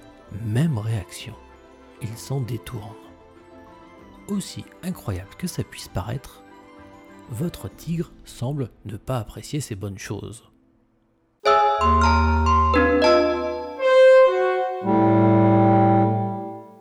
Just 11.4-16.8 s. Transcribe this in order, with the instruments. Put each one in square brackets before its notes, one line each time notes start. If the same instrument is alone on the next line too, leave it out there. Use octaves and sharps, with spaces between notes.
[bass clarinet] G#4 [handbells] C#5 E5 E6
[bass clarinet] D#2 [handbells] C6
[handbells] A5 A#5 F6
C6
C4 D4 B4
[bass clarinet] F4 [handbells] D#5 A5 E6
[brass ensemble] C5
F#4
[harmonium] A2 G3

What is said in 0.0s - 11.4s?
même réaction il s'en détourne. Aussi incroyable que ça puisse paraître, votre tigre semble ne pas apprécier ces bonnes choses.